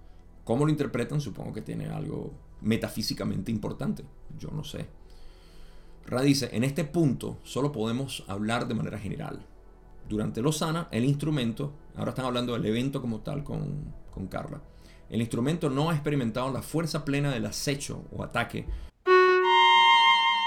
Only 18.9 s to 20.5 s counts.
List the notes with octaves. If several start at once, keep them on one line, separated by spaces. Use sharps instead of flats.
F#4
A#5 C6